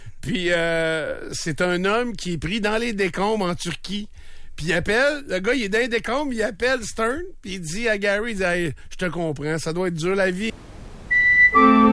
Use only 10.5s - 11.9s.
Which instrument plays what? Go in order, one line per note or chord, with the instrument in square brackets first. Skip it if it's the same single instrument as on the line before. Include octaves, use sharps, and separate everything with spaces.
[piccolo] B6
[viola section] A3 C4 A4 [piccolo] D6